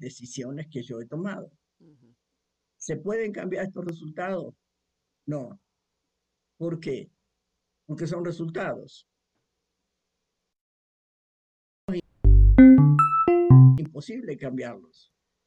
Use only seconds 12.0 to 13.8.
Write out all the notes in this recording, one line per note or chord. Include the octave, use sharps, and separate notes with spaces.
G1
C4
D3
E6
F4
C3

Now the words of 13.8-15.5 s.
imposible cambiarlos.